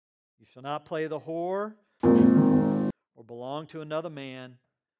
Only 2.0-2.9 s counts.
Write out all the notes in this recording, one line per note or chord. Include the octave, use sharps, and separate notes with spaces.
G#1 A#2
G#1
D#3
G#1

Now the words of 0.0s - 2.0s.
You shall not play the whore